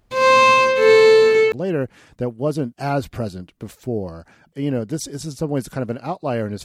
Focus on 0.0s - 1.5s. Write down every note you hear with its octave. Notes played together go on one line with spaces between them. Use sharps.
C5
A4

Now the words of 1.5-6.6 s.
later that wasn't as present before. You know, this, this is in some ways kind of an outlier outlier in his